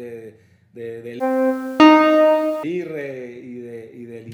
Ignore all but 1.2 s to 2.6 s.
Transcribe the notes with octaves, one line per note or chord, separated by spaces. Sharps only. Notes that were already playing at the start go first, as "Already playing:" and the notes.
Already playing: C4
D#4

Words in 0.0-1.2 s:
de- de- del